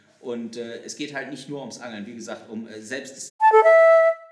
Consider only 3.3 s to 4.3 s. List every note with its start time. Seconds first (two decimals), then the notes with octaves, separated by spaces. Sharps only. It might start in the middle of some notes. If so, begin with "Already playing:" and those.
3.41 A5
3.52 A4
3.64 E5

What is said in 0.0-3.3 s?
Und äh, es geht halt nicht nur ums Angeln, wie gesagt, um äh, selbst das